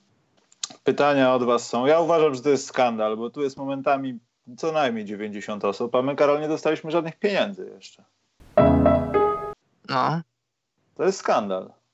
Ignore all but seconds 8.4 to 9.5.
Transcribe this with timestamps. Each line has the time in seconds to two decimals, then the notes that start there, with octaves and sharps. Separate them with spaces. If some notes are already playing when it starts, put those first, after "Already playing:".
8.57 E2 C#3 G#3 E5
8.86 E5
9.14 G#4